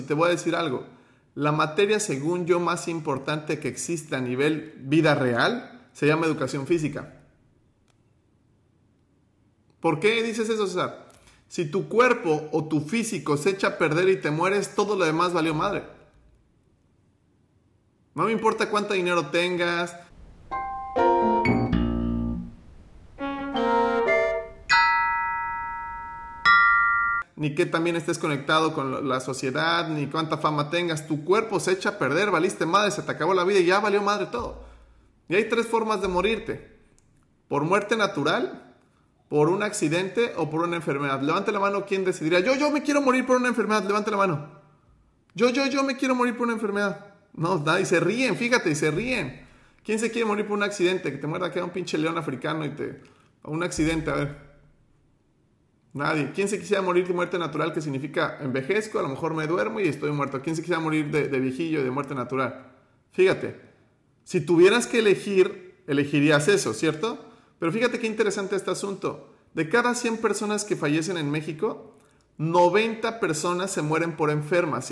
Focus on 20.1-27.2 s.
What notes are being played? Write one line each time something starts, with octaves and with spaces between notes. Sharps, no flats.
G5 C6
C4 F4 A#4
A3
A#1 B2 C#7
A#1
C#4
A#3 C4 A#4 G5 G7
G4 D5 E5 C7
A#5 E6 F#6 G#6 B6 D#7
D6 F6 A#6 B6